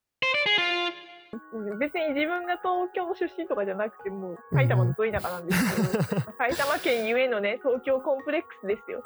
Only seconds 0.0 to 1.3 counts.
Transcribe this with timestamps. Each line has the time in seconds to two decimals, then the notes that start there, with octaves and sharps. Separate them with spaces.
0.23 C5
0.34 D5
0.46 G#4
0.58 F4